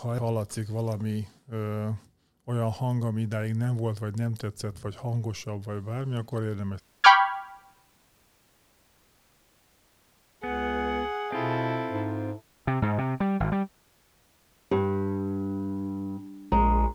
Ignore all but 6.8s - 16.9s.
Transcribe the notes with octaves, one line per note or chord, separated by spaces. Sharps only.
G5 B5 C#6 D6 F6 G#6
C#2 B3 G#4 F#5
B2 C4 E4 F4 A4
G#2
C3
G#2
C3
G3
G#1
G3
G2 G4
A#1 G#3 A#5